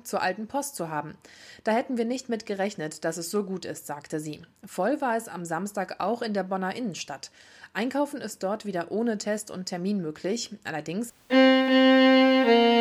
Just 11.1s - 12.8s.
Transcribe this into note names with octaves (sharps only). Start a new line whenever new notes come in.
C4
C4
A#3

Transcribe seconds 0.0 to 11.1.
zur alten Post zu haben. Da hätten wir nicht mit gerechnet, dass es so gut ist, sagte sie. Voll war es am Samstag auch in der Bonner Innenstadt. Einkaufen ist dort wieder ohne Test und Termin möglich. Allerdings